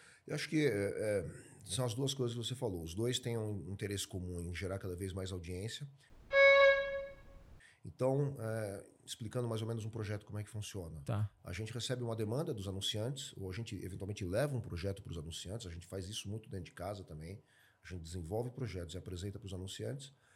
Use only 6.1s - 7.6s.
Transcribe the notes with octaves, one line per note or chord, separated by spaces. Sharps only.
C#5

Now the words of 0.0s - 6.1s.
Eu acho que é, são as duas coisas que você falou. Os dois têm um interesse comum em gerar cada vez mais audiência.